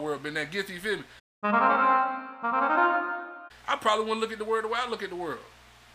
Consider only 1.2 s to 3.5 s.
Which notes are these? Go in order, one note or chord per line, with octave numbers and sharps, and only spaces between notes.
G#3
A#3
C4
C#4
C4
A#3
C4
C#4
D#4
F4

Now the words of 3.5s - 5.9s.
I probably wouldn't look at the world the way I look at the world.